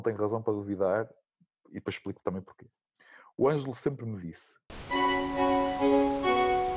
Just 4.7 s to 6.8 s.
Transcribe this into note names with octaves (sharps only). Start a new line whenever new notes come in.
C#4 F#4 B5
C#4 F#4 B5
C#4 G#4
B3 F#4 C#6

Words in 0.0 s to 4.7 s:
tenho razão para duvidar e depois explico também porquê. O Ângelo sempre me disse